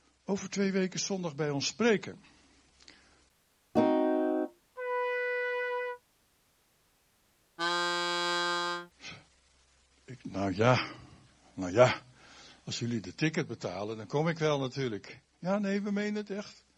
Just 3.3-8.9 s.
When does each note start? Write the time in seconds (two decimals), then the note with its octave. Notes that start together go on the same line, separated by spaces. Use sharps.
3.75 C4 D#4 F#4
4.77 B4
7.60 F3